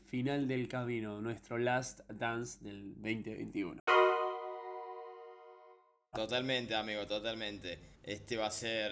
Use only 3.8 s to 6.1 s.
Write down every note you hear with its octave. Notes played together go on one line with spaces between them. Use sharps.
F#4 A#4 D#5 B5 C6